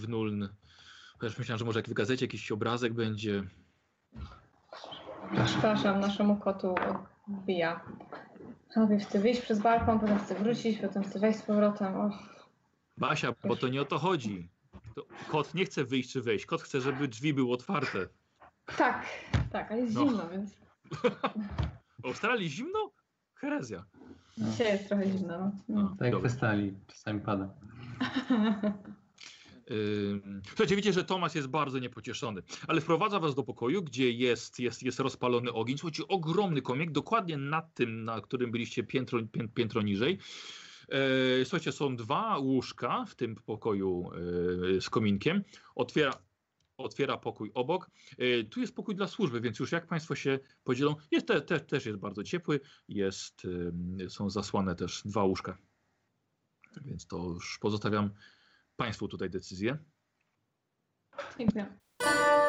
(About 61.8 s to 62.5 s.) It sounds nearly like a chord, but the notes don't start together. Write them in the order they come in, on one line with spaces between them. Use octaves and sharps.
B4 D5 D4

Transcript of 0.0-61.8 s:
w Nuln. Chociaż myślałem, że może jak w gazecie jakiś obrazek będzie. Przepraszam, naszemu kotu odbija. Najpierw chce wyjść przez balkon, potem chce wrócić, potem chce wejść z powrotem. Och. Basia, bo to nie o to chodzi. To kot nie chce wyjść czy wejść. Kot chce, żeby drzwi były otwarte. Tak, tak, a jest No. zimno, więc W Australii zimno? Herezja. dzisiaj jest trochę zimno. No. No. Tak jak Dobra. w stali, czasami pada. Słuchajcie, wiecie, że Tomasz jest bardzo niepocieszony, ale wprowadza was do pokoju, gdzie jest, jest, jest rozpalony ogień. Słuchajcie, ogromny komik, dokładnie nad tym, na którym byliście piętro, pię- piętro niżej. E, Słuchajcie, są dwa łóżka w tym pokoju e, z kominkiem. Otwiera, otwiera pokój obok. E, Tu jest pokój dla służby, więc już jak Państwo się podzielą, jest te, te, też jest bardzo ciepły. Jest, są zasłane też dwa łóżka. Więc to już pozostawiam Państwu tutaj decyzję. Dziękuję.